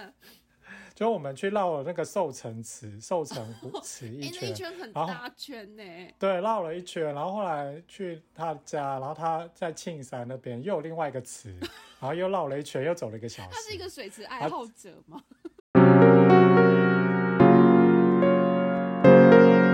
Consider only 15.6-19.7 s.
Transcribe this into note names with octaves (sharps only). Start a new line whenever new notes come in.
C3 F#3 C#4
A#4
F#4
A#4
C#3 F#3 A#3 F4
C#5
C#3 F#3 A#3 C5
A#4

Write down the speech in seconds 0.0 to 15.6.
嗯，就我们去绕了那个寿城池、寿城湖池哎、一那一圈，很然后大圈呢、对，绕了一圈，然后后来去他家，然后他在庆山那边又有另外一个池，然后又绕了一圈，又走了一个小时。他是一个水池爱好者吗？